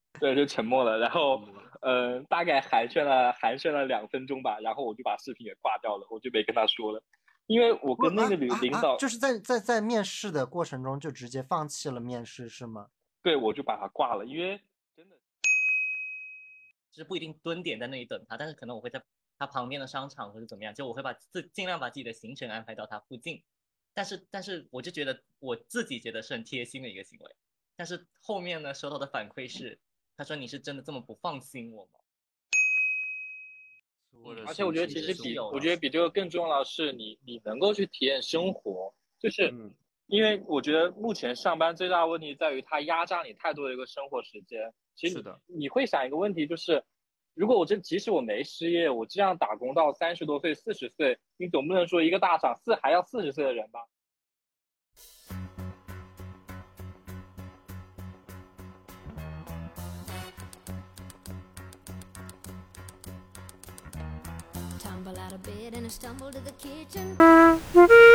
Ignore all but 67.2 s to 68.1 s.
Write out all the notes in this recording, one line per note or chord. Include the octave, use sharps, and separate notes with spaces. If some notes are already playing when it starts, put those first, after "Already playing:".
Already playing: E4
F4
A#4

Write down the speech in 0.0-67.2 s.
对，就沉默了。然后，呃，大概寒暄了寒暄了两分钟吧，然后我就把视频给挂掉了，我就没跟他说了，因为我跟那个领啊啊领导，啊就是在在在面试的过程中就直接放弃了面试是吗？对我就把他挂了，因为真的就是不一定蹲点在那里等他，但是可能我会在他旁边的商场或者怎么样，就我会把自尽量把自己的行程安排到他附近。但是但是我就觉得我自己觉得是很贴心的一个行为，但是后面呢收到的反馈是，他说你是真的这么不放心我吗？或者而且我觉得其实比我觉得比这个更重要的是你你能够去体验生活，就是嗯因为我觉得目前上班最大的问题在于它压榨你太多的一个生活时间。其实你会想一个问题，就是如果我这即使我没失业，我这样打工到三十多岁、四十岁，你总不能说一个大厂四还要四十岁的人吧？Tumble out of bed and I stumble to the kitchen.